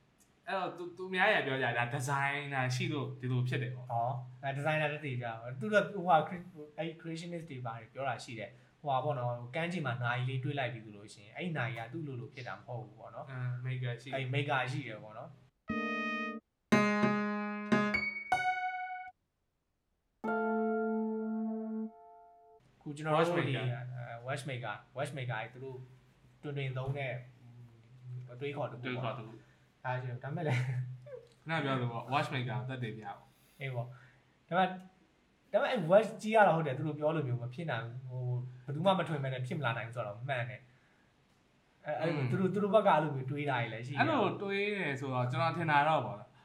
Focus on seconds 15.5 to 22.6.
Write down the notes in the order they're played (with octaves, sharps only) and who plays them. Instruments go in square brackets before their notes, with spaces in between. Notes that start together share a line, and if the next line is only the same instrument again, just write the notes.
[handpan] A3 A#3 D4 [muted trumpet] D#5
[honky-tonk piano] G#3
G#3
G#3
C#7
F#5
[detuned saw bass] A3 [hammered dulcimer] A4 F5